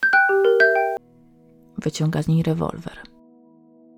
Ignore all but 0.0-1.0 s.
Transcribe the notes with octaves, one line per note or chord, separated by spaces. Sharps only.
G6
G5 F#6
G4
A#4
E5 G6
G5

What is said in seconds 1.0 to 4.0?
Wyciąga z niej rewolwer.